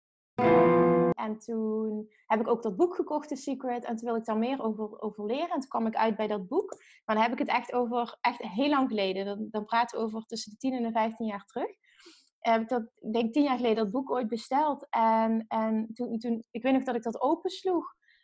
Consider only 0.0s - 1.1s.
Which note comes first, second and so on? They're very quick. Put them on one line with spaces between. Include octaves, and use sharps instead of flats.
B3 F4 E3 F3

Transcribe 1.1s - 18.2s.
En toen heb ik ook dat boek gekocht, The Secret. En toen wilde ik daar meer over, over leren. En toen kwam ik uit bij dat boek. Maar dan heb ik het echt over, echt heel lang geleden. Dan, dan praten we over tussen de 10 en de 15 jaar terug. Heb ik dat, denk tien jaar geleden, dat boek ooit besteld. En, en toen, toen, ik weet nog dat ik dat opensloeg.